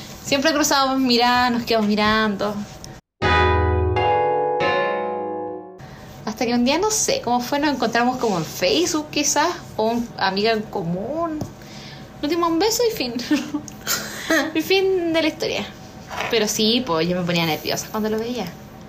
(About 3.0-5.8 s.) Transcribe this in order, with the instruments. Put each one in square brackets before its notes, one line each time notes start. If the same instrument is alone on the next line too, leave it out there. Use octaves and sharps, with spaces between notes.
[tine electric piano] E2 G#2 [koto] D#4 G#4 B4 [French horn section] F#4
[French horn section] D3 [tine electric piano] F#4 B4 G#5 [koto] F5
[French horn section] G#2 D#4 [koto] F#3 F4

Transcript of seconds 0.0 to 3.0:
siempre cruzábamos mirando, nos quedamos mirando.